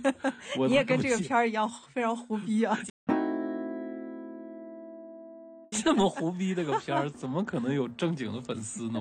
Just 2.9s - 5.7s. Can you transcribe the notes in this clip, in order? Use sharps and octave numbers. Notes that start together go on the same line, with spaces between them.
A3 C4 D#4 E4 F#4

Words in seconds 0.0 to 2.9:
的，我你也跟这个片儿一样非常胡逼啊。